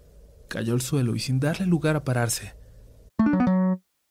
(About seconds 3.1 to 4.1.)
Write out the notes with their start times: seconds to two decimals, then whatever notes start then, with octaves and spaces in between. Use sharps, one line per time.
3.19 A3
3.26 D4
3.33 F#3
3.40 B3
3.47 F#3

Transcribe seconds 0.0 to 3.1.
cayó al suelo y sin darle lugar a pararse,